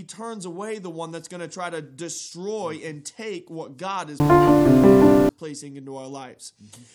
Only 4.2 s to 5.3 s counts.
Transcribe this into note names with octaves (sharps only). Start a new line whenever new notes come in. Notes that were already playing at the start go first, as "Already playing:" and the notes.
Already playing: D3
F4
D4
C3
G3
D4